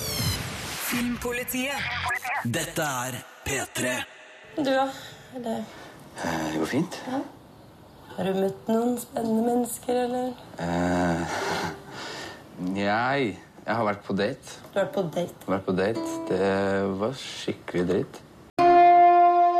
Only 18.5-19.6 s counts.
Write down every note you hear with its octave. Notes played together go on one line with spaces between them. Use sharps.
F4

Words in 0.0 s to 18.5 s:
Filmpolitiet. Dette er P3 Du, da? Eller Eh, det går fint. har du møtt noen spennende mennesker, eller? Eh, jeg, jeg har vært på date. Du har vært på date? Har Vært på date. Det var skikkelig dritt.